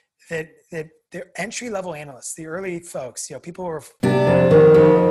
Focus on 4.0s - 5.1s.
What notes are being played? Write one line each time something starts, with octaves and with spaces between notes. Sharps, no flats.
C3 D4
F2
D#3
F2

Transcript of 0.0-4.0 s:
that that the entry level analysts, the early folks, you know, people are